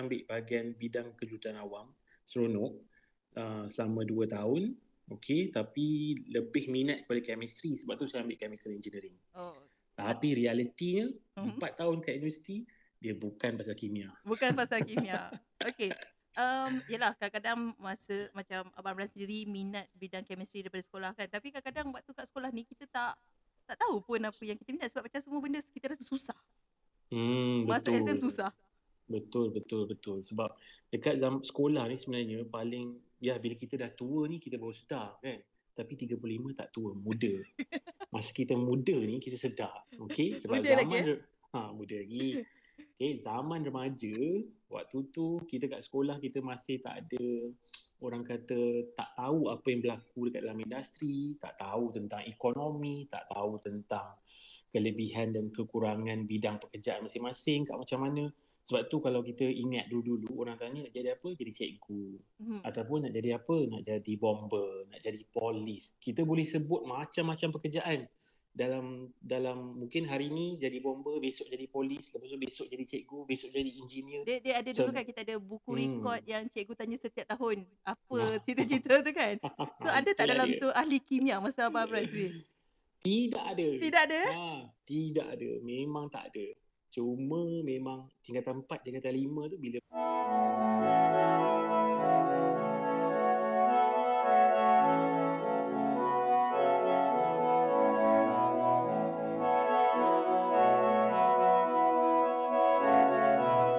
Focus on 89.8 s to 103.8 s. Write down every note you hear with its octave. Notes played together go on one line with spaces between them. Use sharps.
B3 E4 A4 E5
A2 A3 F#4
A2 A3 F#4
E3 C#4 F#4 A4 E5
E3 C#4 F#4 A4 E5
A3 E4 B4 E5
A3 E4 B4 E5
C#3 E3 C#4 F#4
C#3 E3 C#4 F#4
E3 A3 C#4 A4 C#5
E3 A3 C#4 A4 C#5
A3 F#4 C#5
A3 F#4 C#5
B3 A4 E5
B3 A4 E5
A3 F#4 C#5 E5
A3 F#4 C#5 E5
E3 C#4 A4
E3 C#4 A4
C#3 F#3 A3 C#4
C#3 F#3 A3 C#4
B3 F#4 B4
B3 F#4 B4
C#3 F#3 C#4 A4 E5
C#3 F#3 C#4 A4 E5
E3 B3 A4
E3 B3 A4
A2 A3 C#4 E4 C#5
A2 A3 C#4 E4 C#5
B2 B3 E4
B2 B3 E4
A2 E3 C#4
A2 E3 C#4
B3 A4 C#5 E5
B3 A4 C#5 E5
F#3 B3 E4
F#3 B3 E4
B2 A3 F#4 C#5 E5
B2 A3 F#4 C#5 E5
F#3 B3 F#4 B4 E5
F#3 B3 F#4 B4 E5
B3 E4 B4
B3 E4 B4
B3 E4 C#5 E5
B3 E4 C#5 E5
C#3 A3 C#4 F#4 C#5
C#3 A3 C#4 F#4 C#5
B2 B3 E4 B4 E5
E5